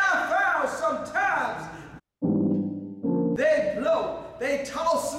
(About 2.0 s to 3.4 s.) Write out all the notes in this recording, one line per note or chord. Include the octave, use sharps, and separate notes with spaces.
G#2 E3 G3 B3 D4
D3 F3 A#3 C#4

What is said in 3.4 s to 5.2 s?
they blow, they toss